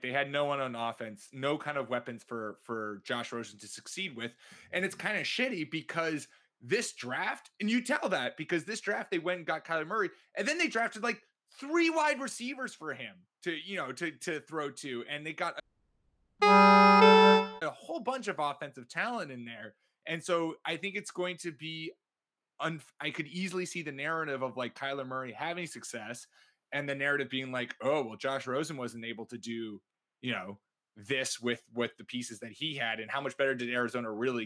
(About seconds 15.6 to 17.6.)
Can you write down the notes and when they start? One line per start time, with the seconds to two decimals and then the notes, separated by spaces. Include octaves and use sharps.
16.42 G3 G#4
17.01 A4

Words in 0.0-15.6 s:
They had no one on offense, no kind of weapons for for Josh Rosen to succeed with, and it's kind of shitty because this draft, and you tell that because this draft they went and got Kyler Murray, and then they drafted like three wide receivers for him to you know to to throw to, and they got